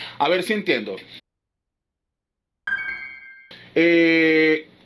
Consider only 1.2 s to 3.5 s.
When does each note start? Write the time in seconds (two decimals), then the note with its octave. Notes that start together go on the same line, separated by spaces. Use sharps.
2.67 G6
2.78 C#7
2.88 C7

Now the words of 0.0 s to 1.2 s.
A ver si entiendo.